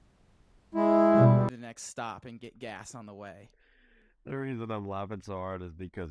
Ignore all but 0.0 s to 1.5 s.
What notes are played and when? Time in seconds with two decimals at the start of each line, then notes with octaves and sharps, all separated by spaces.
0.75 G#3 E4
1.14 B2 G3